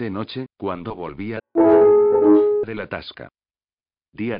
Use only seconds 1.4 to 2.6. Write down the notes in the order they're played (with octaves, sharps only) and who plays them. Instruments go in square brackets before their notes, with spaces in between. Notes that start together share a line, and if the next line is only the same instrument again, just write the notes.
[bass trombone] E4 [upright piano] A4
[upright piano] G#4
A4
G#4
A4
[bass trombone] D#4 [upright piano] G#4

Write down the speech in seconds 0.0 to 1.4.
de noche, cuando volvía